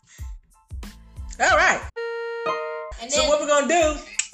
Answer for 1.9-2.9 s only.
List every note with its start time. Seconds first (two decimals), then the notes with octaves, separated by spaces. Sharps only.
1.97 A#4
2.46 D#5 C6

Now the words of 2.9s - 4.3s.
And so what we're gonna do?